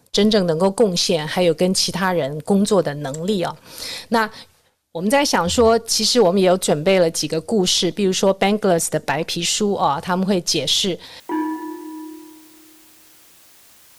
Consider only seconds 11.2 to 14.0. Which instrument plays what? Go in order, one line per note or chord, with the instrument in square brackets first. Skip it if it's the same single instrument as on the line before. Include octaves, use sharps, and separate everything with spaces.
[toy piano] D#4 F4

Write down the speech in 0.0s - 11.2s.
真正能够贡献，还有跟其他人工作的能力啊。那 我们在想说，其实我们也有准备了几个故事，比如说 Bankless 的白皮书啊，他们会解释。